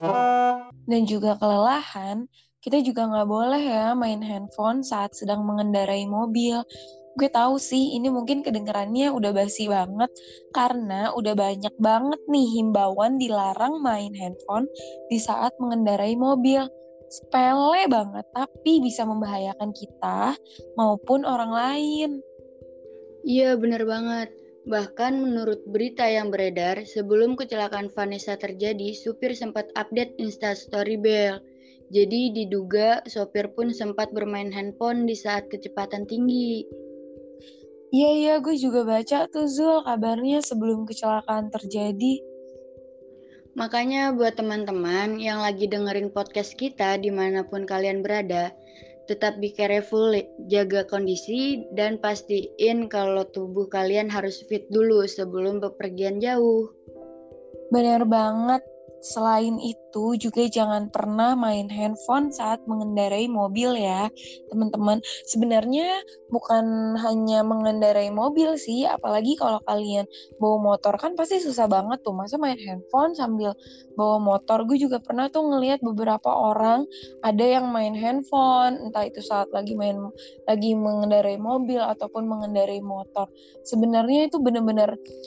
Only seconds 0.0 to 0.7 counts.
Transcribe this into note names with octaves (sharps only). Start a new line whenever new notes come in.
E3
G3
B3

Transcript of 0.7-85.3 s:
dan juga kelelahan, kita juga nggak boleh ya main handphone saat sedang mengendarai mobil. Gue tahu sih ini mungkin kedengarannya udah basi banget karena udah banyak banget nih himbauan dilarang main handphone di saat mengendarai mobil. Sepele banget tapi bisa membahayakan kita maupun orang lain. Iya bener banget. Bahkan menurut berita yang beredar, sebelum kecelakaan Vanessa terjadi, supir sempat update Instastory Bell. Jadi diduga sopir pun sempat bermain handphone di saat kecepatan tinggi. Iya iya gue juga baca tuh Zul kabarnya sebelum kecelakaan terjadi. Makanya buat teman-teman yang lagi dengerin podcast kita di mana pun kalian berada, Tetap be careful, jaga kondisi, dan pastiin kalau tubuh kalian harus fit dulu sebelum bepergian jauh. Benar banget, Selain itu juga jangan pernah main handphone saat mengendarai mobil ya, teman-teman. Sebenarnya bukan hanya mengendarai mobil sih, apalagi kalau kalian bawa motor kan pasti susah banget tuh masa main handphone sambil bawa motor. Gue juga pernah tuh ngelihat beberapa orang ada yang main handphone, entah itu saat lagi main lagi mengendarai mobil ataupun mengendarai motor. Sebenarnya itu benar-benar